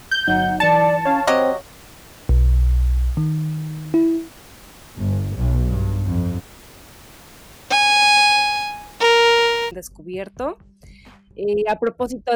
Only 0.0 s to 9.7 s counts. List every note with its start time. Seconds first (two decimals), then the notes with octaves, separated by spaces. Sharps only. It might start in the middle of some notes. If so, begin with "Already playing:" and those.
0.11 G6
0.27 G1 F#3 D#4 F#5
0.60 E3 D5 A5 C#7
1.05 C#4 C#5 F5
1.27 F#3 C4 G4 D#5
2.29 B1
3.17 D#3
3.94 E4
4.97 G1
5.36 B1
5.66 G2
6.06 F2
7.71 G#5
9.00 A#4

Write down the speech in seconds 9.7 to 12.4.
descubierto. Eh, a propósito